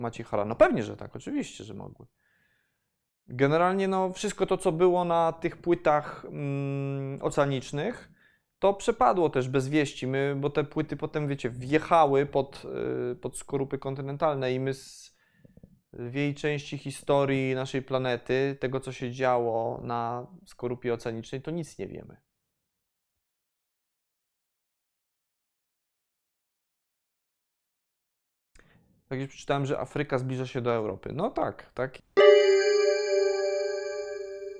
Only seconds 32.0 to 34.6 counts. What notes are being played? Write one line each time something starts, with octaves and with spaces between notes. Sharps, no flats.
G4 G#4 D5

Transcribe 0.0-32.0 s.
Maciehala? No pewnie, że tak, oczywiście, że mogły. Generalnie no, wszystko to, co było na tych płytach mm, oceanicznych, to przepadło też bez wieści, my, bo te płyty potem, wiecie, wjechały pod, y, pod skorupy kontynentalne i my z, w jej części historii naszej planety, tego co się działo na skorupie oceanicznej, to nic nie wiemy. Tak jak przeczytałem, że Afryka zbliża się do Europy. No tak, tak